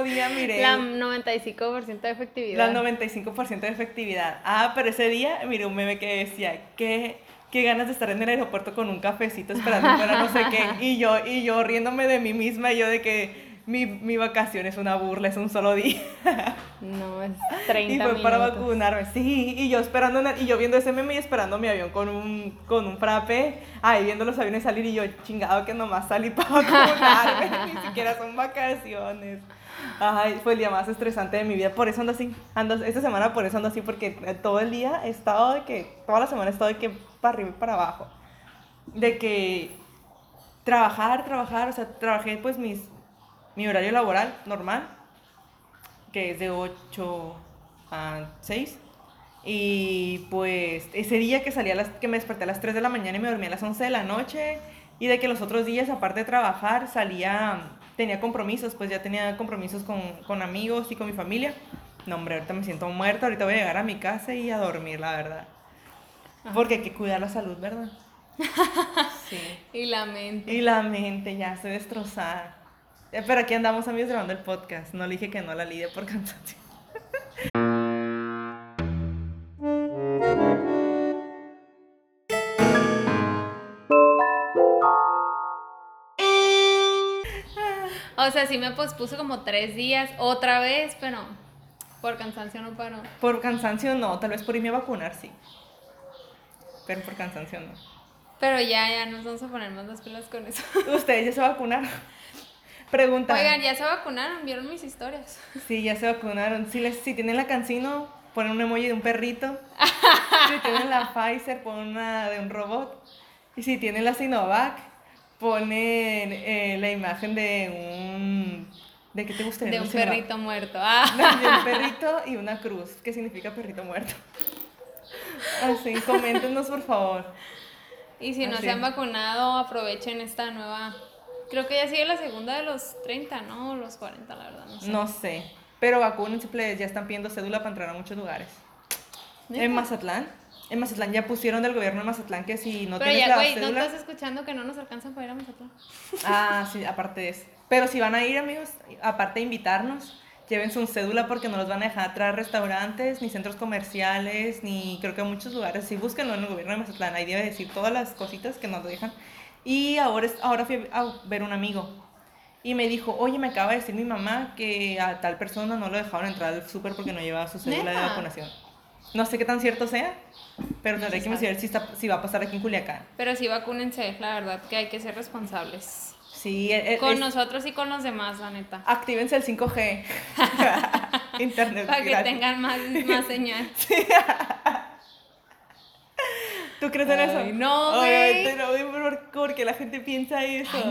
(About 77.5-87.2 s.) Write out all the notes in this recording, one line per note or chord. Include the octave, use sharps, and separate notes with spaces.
A#2
E2
D4
C#3
D#2 C#3 F#4 A#4 F5 A#5
G2 C#3 G#3 C#4 D4 E4
D4 F#4
A4 E5
E2 B2 D#3 A3 A#3
D6 G#6
G#2
D4 A4 D5 C6 E6 E7
F#5 B5 A6
F4 A4 B4 C5 F5 G5
F#5 A5 A#5 C#6 D#6 F6
G4 D6